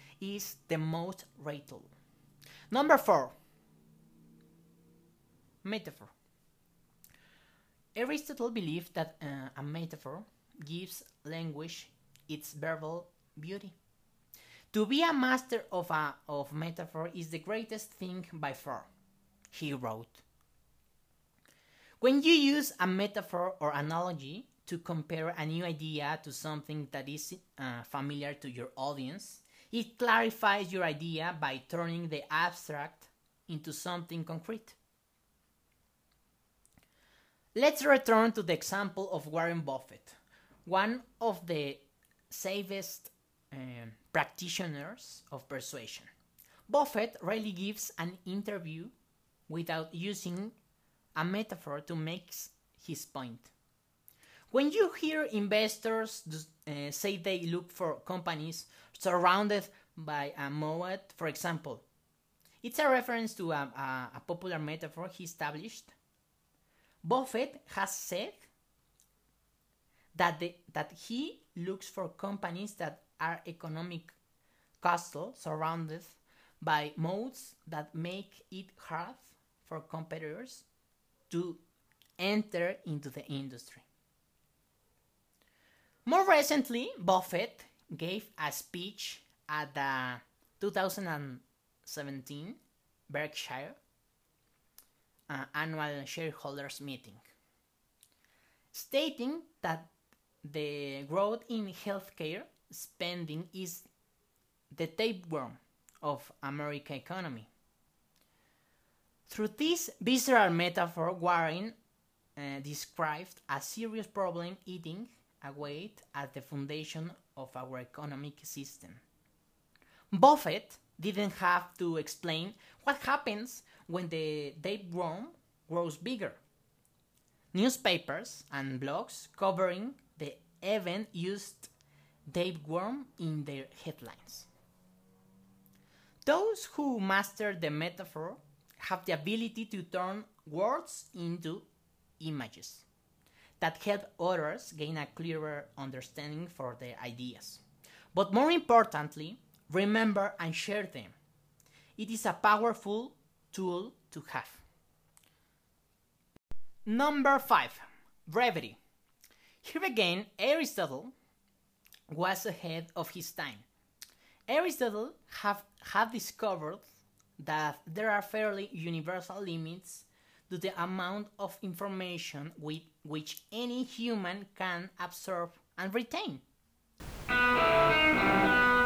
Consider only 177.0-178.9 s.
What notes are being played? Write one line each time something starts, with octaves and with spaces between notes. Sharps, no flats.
B3
D3 E4
D#4
B1 G3
B3